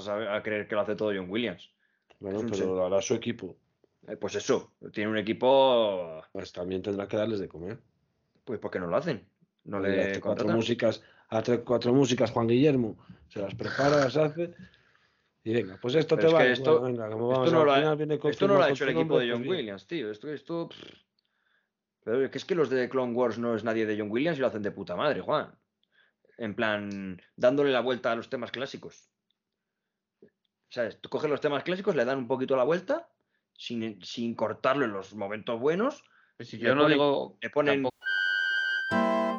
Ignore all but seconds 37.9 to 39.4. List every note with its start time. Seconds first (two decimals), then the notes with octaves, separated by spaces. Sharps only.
38.05 F#6 G6
38.91 G3 A#3 E4 C5 E5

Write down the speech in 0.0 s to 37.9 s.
saber, a creer que lo hace todo John Williams. Bueno, Es un pero lo hará su equipo. Eh, pues eso, tiene un equipo. Pues también tendrá que darles de comer. Pues ¿por qué no lo hacen? No Hace le cuatro contratan. músicas, hace cuatro músicas Juan Guillermo, se las prepara, las hace y venga, pues esto Pero te es que vale. esto- Bueno, venga, como esto no lo ha- final viene Esto no lo ha confirmado hecho el equipo de John pues. Williams, tío. Esto, esto. pff. Pero es que es que los de Clone Wars no es nadie de John Williams y lo hacen de puta madre, Juan. En plan, dándole la vuelta a los temas clásicos. ¿Sabes? Tú coges los temas clásicos, le dan un poquito la vuelta, sin, sin cortarlo en los momentos buenos, Pues si Le yo no ponen- digo. le ponen tampoco-